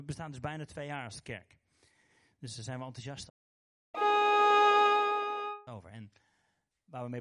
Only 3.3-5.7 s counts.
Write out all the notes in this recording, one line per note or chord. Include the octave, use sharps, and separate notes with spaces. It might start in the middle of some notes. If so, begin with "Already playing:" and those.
G#4 D#6